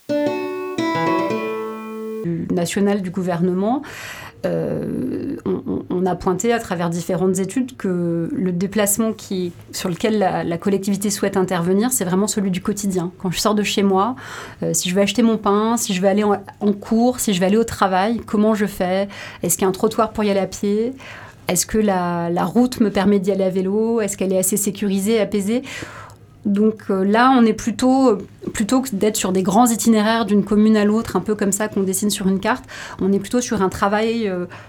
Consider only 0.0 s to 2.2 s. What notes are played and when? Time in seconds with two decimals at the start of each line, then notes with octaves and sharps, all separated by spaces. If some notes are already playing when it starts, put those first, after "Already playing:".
0.09 D4
0.26 F#4
0.78 E4
0.95 E3
1.06 F#3
1.19 G3
1.30 A3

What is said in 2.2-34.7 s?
national du gouvernement. Euh, on, a pointé à travers différentes études que le déplacement sur lequel la, collectivité souhaite intervenir, c'est vraiment celui du quotidien. Quand je sors de chez moi, euh, si je vais acheter mon pain, si je vais aller en, cours, si je vais aller au travail, comment je fais? Est-ce qu'il y a un trottoir pour y aller à pied? Est-ce que la route me permet d'y aller à vélo? Est-ce qu'elle est assez sécurisée, apaisée? Donc euh, là, on est plutôt, plutôt que d'être sur des grands itinéraires d'une commune à l'autre, un peu comme ça qu'on dessine sur une carte, on est plutôt sur un travail euh,